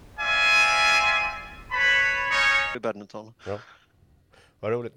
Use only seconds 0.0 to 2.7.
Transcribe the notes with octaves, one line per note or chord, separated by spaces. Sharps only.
C4 F4 D5 E5 G#5
B4 C#5 A5 B5
C#4 D#4 C#5